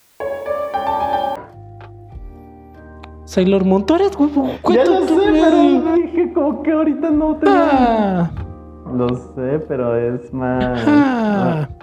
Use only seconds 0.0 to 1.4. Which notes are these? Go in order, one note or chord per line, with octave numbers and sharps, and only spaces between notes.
C#5
D5
G5
A5
G#5
G5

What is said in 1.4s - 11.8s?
Sailor Moon, tú eres güey, Ya lo sé, pero dije como que ahorita no te... Ah, Lo sé, pero es más... Ah.